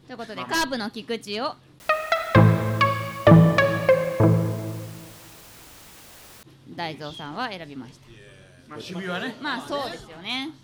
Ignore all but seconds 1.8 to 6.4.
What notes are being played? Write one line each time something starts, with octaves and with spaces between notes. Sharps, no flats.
D#5
E5
A2 E3 C5
C#5
A2 E3 D5
C#5
C5
A2 E3